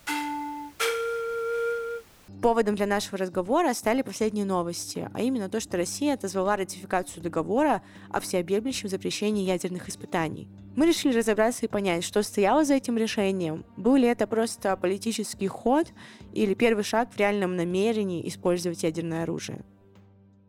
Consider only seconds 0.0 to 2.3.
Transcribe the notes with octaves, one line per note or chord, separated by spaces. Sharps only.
D4
A#4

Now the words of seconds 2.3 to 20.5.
Поводом для нашего разговора стали последние новости, а именно то, что Россия отозвала ратификацию договора о всеобъемлющем запрещении ядерных испытаний. Мы решили разобраться и понять, что стояло за этим решением. Был ли это просто политический ход или первый шаг в реальном намерении использовать ядерное оружие?